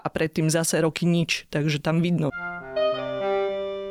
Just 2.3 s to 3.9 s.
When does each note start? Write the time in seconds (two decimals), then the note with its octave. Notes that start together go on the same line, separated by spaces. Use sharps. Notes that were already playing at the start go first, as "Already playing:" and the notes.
2.32 F3 F5
2.61 C3
2.75 D#5
2.91 C3 D#5
2.98 D5
3.20 G3
3.48 G3